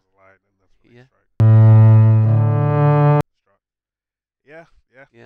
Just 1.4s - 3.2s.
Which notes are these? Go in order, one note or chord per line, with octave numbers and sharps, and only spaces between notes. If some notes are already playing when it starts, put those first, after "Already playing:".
Already playing: A2
D3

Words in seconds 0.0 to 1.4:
of the line, and that's when Yeah. he struck.